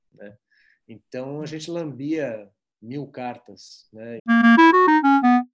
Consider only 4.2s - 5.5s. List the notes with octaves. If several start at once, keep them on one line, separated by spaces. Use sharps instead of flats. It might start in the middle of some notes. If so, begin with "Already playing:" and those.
A#3
A#3
E4
F#4
D#4
C#4
B3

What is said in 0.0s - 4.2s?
né? Então a gente lambia mil cartas, né?